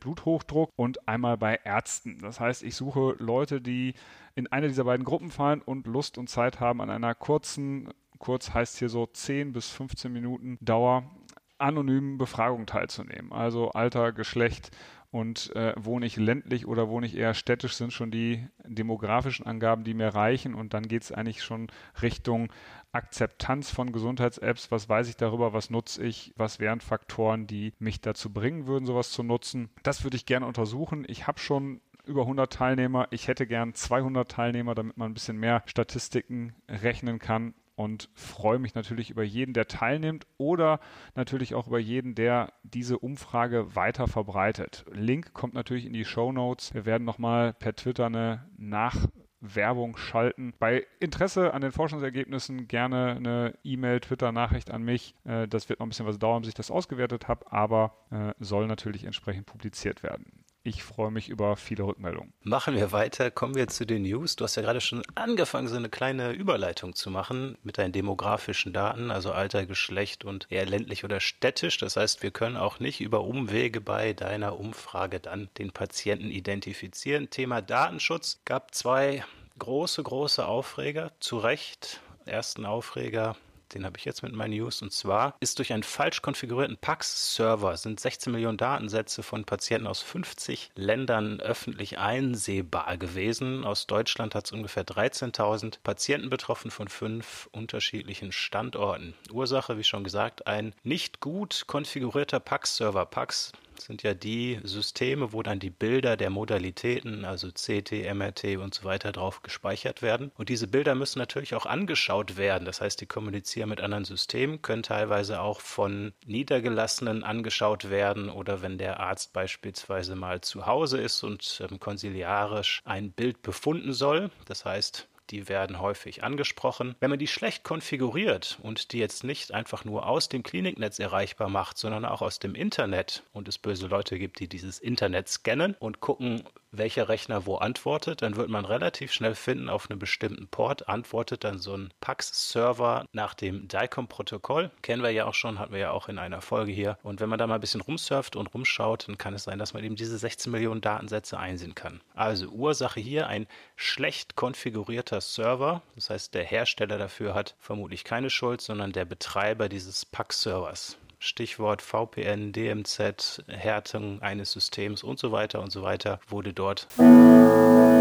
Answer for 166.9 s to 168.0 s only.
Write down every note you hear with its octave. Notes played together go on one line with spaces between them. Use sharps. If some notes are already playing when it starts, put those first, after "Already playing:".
A2 E3 B3
B3